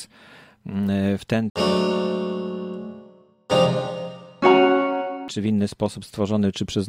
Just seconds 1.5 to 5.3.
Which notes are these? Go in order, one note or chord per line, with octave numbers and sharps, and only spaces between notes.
G#2 F#3 A3 D4
G#2 C3 F3 D4 D#4
C#4 F#4 F#5 A#5